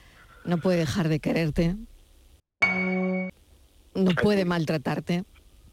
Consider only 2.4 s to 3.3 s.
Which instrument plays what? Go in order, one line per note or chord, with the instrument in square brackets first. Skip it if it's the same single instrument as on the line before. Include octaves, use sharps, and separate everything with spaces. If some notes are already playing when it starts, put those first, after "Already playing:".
[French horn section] F#3 [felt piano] C#7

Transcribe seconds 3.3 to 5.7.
no puede maltratarte